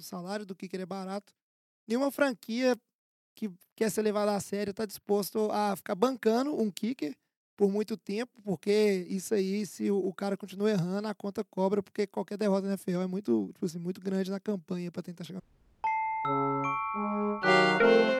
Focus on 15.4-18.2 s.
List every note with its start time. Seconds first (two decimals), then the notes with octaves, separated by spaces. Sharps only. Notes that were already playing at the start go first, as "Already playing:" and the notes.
15.84 A5 C7
16.25 C#3 E6
16.64 C#6 D7
16.96 G#3
17.43 D#3 F#3 G4 F5 F#6
17.80 F3 G3 A3 C4 A#4 C5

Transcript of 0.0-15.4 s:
o salário do kicker é barato. Nenhuma franquia que quer ser levada a sério está disposto a ficar bancando um kicker por muito tempo, porque isso aí, se o, cara continua errando, a conta cobra, porque qualquer derrota na NFL é muito, tipo assim, muito grande na campanha para tentar chegar